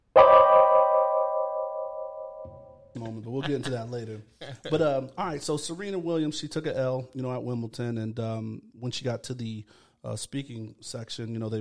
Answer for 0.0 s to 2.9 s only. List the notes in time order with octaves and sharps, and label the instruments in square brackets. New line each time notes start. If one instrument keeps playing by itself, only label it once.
[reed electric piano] C5 C#5 D#5 G5 B5 D6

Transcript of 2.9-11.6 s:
moment, but we'll get into that later. But um, all right. So Serena Williams, she took a L, you know, at Wimbledon, and um, when she got to the uh, speaking section, you know, they